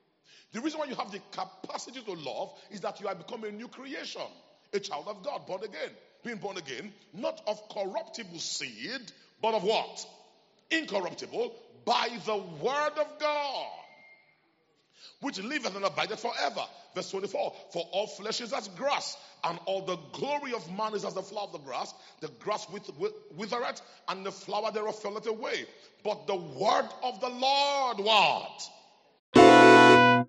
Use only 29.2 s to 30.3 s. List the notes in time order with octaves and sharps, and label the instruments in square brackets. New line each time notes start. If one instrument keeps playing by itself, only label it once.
[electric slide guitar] B2 F5 [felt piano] D4 E4 C5 [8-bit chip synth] F#4 A4 [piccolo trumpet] B4